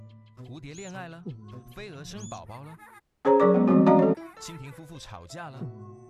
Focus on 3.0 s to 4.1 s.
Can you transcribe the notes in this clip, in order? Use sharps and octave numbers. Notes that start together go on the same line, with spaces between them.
C#4 G#4 C5 C#5 A#5
F#3 G#4 A#4 D5 D6
G#3 B3
E3 F3 G3 G#3 C4 F#4
C#4 F#4 D5 D#5 F5 A#5
A4 C#5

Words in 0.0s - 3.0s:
蝴蝶恋爱了，飞蛾生宝宝了，